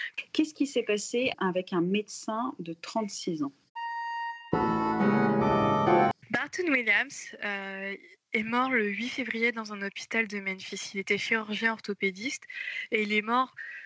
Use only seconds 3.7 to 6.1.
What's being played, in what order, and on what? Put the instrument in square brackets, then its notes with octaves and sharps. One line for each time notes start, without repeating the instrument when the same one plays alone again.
[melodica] A#5
[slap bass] A1 [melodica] F#4 A4 B5
[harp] A#2 C#3 G#3 [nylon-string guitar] G3 B3 [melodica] C#4 F#5
[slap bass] A1 G2 [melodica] A4 D#5 D6
[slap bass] G#2 [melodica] C4 A4 G5 [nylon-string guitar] F4 F#4 [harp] C#5 F#5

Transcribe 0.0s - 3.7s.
Qu'est-ce qui s'est passé avec un médecin de 36 ans?